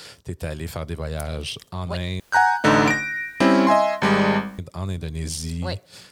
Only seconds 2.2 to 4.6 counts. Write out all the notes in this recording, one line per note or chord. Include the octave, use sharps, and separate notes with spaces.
F#5 G#5 A#5 F#6 G6
A1 D3 A3 D#4
A#6 D7
G3 C4 C#4 E4
D#5 E5 G#5 C6
G#1 G3 G#3